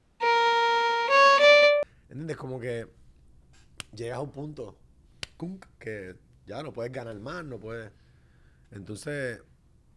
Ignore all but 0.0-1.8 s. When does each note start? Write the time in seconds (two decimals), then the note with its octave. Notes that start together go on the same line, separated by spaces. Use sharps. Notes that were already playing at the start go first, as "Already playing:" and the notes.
0.23 A#4
1.10 C#5
1.40 D5